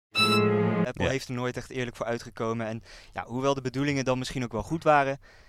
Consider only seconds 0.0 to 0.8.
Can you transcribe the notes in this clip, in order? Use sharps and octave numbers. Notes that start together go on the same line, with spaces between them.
A2 F3 G#3 E6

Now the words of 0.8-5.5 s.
Apple Ja. heeft er nooit echt eerlijk voor uitgekomen. En ja, hoewel de bedoelingen dan misschien ook wel goed waren,